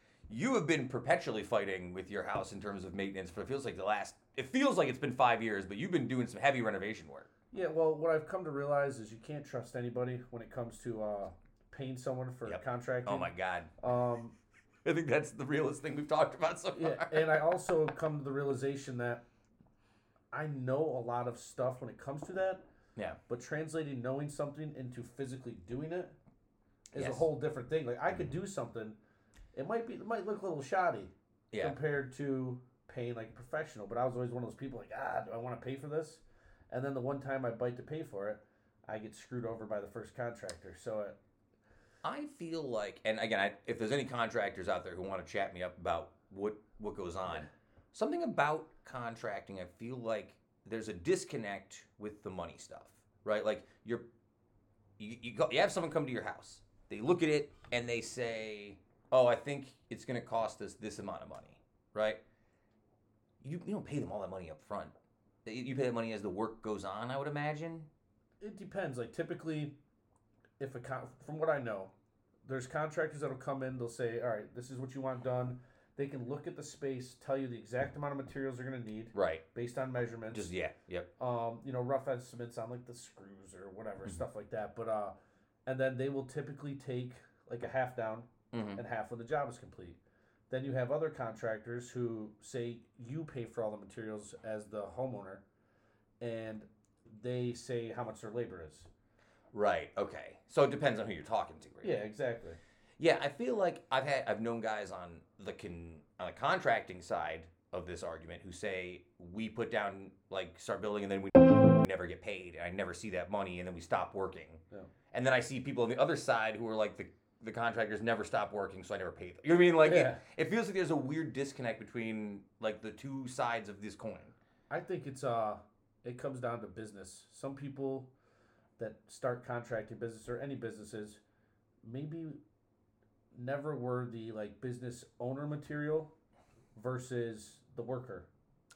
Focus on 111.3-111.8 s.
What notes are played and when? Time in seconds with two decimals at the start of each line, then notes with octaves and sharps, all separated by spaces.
111.35 E3 C4 C5
111.50 A2
111.64 E3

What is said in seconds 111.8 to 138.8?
never get paid and I never see that money and then we stop working. Yeah. And then I see people on the other side who are like the the contractors never stop working so I never pay them. You know what I mean? Like Yeah. it, it feels like there's a weird disconnect between like the two sides of this coin. I think it's uh it comes down to business. Some people that start contracting business or any businesses maybe never were the like business owner material versus the worker.